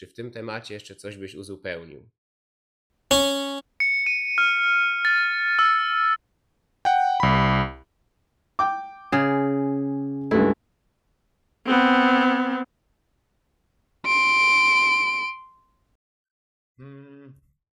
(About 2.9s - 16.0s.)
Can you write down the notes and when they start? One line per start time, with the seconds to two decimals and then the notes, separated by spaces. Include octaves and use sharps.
3.11 C#4
3.80 C#7
4.06 D#7
4.38 F6
5.05 A6
5.59 E6
6.85 F#5 G5
7.20 C2 B5
8.59 G5 D6
9.12 C#3 G#4
10.31 C#2 G2 A3 E4
11.67 B3 C4
14.06 C6 D7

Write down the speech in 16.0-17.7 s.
Hmm,